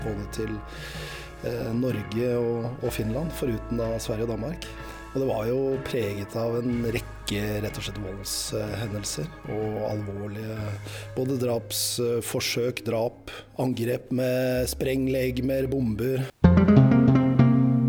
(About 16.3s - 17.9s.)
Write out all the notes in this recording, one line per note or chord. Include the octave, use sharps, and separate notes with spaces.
F2 F3
G3
G#3
C3
A#3
C3
C4
C3 A#3